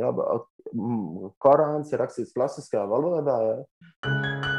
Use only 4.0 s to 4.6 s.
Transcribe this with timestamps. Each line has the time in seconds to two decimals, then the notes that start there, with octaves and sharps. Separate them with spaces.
4.03 C#3 G#3 F#6
4.24 G#6
4.43 F#6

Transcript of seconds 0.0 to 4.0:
Ja, Korāns ir rakstīts klasiskā valodā. Ja.